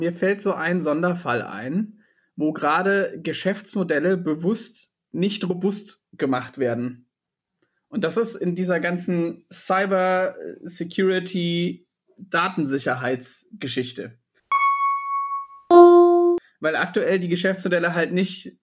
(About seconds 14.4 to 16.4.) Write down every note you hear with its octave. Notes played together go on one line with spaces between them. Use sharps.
C#6
F4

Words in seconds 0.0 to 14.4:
mir fällt so ein Sonderfall ein, wo gerade Geschäftsmodelle bewusst nicht robust gemacht werden. Und das ist in dieser ganzen Cyber Security Datensicherheitsgeschichte.